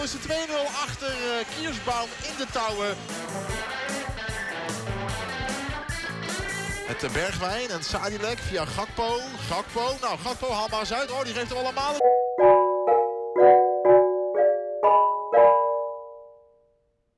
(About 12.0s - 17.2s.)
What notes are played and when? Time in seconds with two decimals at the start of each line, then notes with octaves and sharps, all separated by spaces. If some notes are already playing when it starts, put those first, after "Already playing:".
Already playing: B4 D#5 F#5
12.38 F#4 D5 G#5 B5
12.87 A#4 F5 G#5
13.36 F#4 B4 D5 F#5
13.85 F#4 D5 G#5
14.35 G#4 D5 F5
14.83 G#4 D#5 G#5 B5
15.33 A#4 D5 F5 G#5 B5